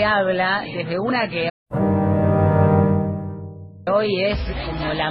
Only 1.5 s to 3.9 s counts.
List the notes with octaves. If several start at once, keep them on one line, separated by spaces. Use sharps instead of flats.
F#1 G2 D#3 G3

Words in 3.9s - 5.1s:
hoy es como la